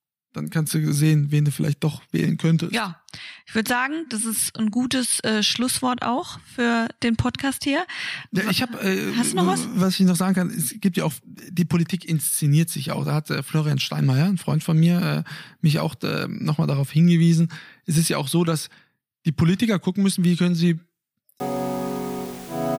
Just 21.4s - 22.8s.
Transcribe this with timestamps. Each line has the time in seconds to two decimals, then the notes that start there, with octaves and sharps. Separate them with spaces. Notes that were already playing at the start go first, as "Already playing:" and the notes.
Already playing: C#3 F#3 B3 G#4
22.47 C#3 E3 B3 E4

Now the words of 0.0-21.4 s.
dann kannst du sehen, wen du vielleicht doch wählen könntest. Ja, ich würde sagen, das ist ein gutes äh, Schlusswort auch für den Podcast hier. Ja, ich habe, äh, Hast du noch was? was ich noch sagen kann, es gibt ja auch, die Politik inszeniert sich auch. Da hat äh, Florian Steinmeier, ein Freund von mir, äh, mich auch äh, nochmal darauf hingewiesen. Es ist ja auch so, dass die Politiker gucken müssen, wie können sie